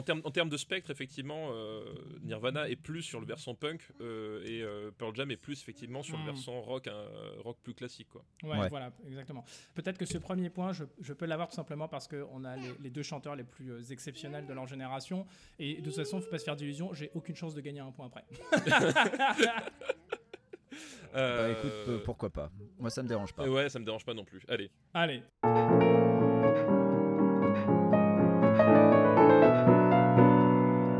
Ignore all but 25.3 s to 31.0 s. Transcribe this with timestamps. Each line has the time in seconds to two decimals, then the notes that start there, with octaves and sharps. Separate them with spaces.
25.43 A#2 A4
25.56 A4
25.68 F3 A3 C#4 A#4
25.81 A#4
25.93 A#2
26.18 F3 A3 C#4
26.43 D#3 C#5
26.68 G3 A#3 C#4
26.93 D#3
27.18 G3 A#3 C#4
27.42 G#2 C#5
27.67 F3 G#3 C#4
27.92 G#2 D#5
28.17 F3 G#3 C#4
28.42 A2 C#5
28.59 D#5
28.67 E3 A3 D4
28.75 D5
28.92 A2 C#5
29.04 B4
29.17 E3 A3 D4 A4
29.29 C5
29.42 B2 E5
29.67 F#3 B3 D4
29.91 B2 F5
30.17 F#3 B3 D4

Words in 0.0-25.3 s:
termes en termes de spectre, effectivement, euh, Nirvana est plus sur le versant punk euh, et euh, Pearl Jam est plus effectivement sur Mm. le versant rock, un rock plus classique, quoi. Ouais, Ouais. voilà, exactement. Peut-être que ce premier point, je, je peux l'avoir tout simplement parce qu'on a les, les deux chanteurs les plus exceptionnels de leur génération. Et de toute façon, faut pas se faire d'illusions, j'ai aucune chance de gagner un point après. Bah Euh, écoute, euh, pourquoi pas. Moi ça me dérange pas. Ouais, ça me dérange pas non plus. Allez. Allez,